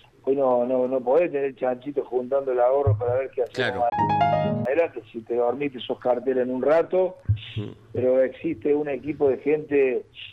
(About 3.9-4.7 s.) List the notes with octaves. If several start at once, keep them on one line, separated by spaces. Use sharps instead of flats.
G#5
G#2 D#3 G#3 A#5
G#5
F5
D#5
A#2 G#3